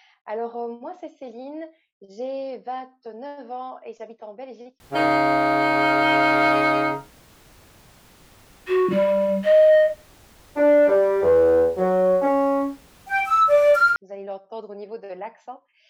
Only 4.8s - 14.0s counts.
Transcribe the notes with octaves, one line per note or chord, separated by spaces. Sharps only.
C#3 D#4 F5
F#4
G3
D#5
D4
G3
E2
F#3
C#4
G5
E6
D5
F6